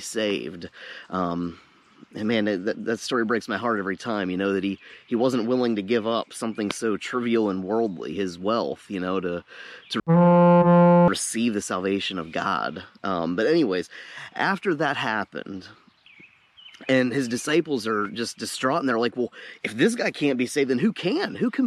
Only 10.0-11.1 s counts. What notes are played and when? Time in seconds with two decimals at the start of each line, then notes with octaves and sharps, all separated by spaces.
10.08 E3
10.16 F3
10.63 F3